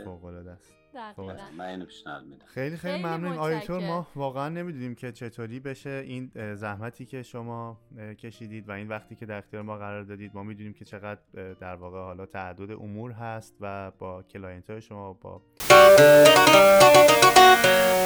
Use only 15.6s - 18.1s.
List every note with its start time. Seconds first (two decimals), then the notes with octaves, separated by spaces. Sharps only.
15.70 G3 F#4
15.98 D3
16.25 A#3 D#4
16.36 F#4
16.47 D#4
16.53 G3
16.80 D4 F#4
16.94 F#4
17.08 A#3 D#4
17.22 F#4
17.36 A#3 F#4
17.64 F#3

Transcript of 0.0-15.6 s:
فوق العاده است. من اینو پیشنهاد میدم خیلی خیلی خیلی ممنون آیتور. ما واقعا نمی‌دونیم که چطوری بشه این زحمتی که شما کشیدید و این وقتی که در اختیار ما قرار دادید ما می‌دونیم که چقدر در واقع حالا تعدد امور هست و با client های شما با